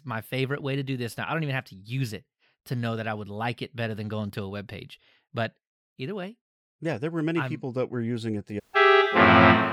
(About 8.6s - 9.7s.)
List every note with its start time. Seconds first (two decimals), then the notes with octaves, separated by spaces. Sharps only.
8.75 G4 G#4 E5
9.14 F#2 A2 E3 F3 C4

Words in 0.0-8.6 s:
my favorite way to do this. Now, I don't even have to use it to know that I would like it better than going to a web page. But either way, Yeah, there were many I'm- people that were using it the